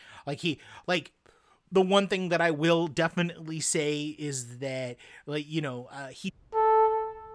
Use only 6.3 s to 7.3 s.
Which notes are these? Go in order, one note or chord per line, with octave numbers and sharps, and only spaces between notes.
A4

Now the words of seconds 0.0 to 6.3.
like he like the one thing that I will definitely say is that, like, you know, uh, he